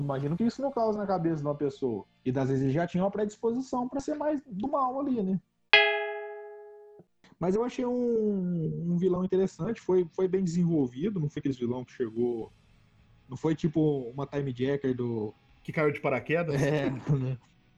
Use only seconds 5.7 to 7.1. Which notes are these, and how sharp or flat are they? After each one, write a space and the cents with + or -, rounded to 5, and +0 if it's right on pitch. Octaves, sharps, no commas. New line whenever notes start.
G#4 +5 E5 +0 G#5 -25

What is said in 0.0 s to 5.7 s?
Imagino que isso não causa na cabeça de uma pessoa. E das vezes ele já tinha uma predisposição pra ser mais do mal ali, né?